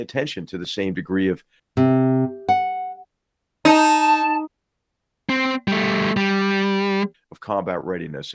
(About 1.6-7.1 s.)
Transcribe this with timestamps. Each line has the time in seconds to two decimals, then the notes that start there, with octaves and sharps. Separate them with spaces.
1.77 C3
2.49 F#5
3.65 D#4 A5
5.29 C4
5.68 G3 A3
6.17 G3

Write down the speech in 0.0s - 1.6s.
attention to the same degree of